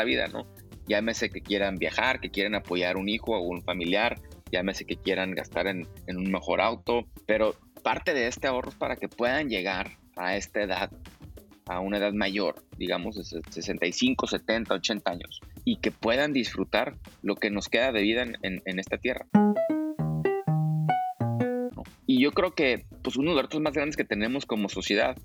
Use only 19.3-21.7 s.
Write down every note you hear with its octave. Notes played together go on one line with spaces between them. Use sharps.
G#3
E5
D#4
D#2
G4
D#3
F#5
A#2
B3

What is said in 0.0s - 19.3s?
la vida, ¿no? Llámese que quieran viajar, que quieren apoyar un hijo o un familiar, llámese que quieran gastar en, en un mejor auto, pero parte de este ahorro es para que puedan llegar a esta edad, a una edad mayor, digamos de 65, 70, 80 años, y que puedan disfrutar lo que nos queda de vida en, en, esta tierra.